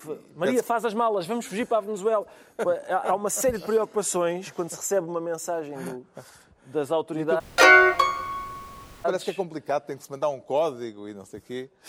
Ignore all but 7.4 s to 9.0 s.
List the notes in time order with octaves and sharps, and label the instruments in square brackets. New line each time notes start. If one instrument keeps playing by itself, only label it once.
[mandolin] F#4 A#4 D#5 F5
C#6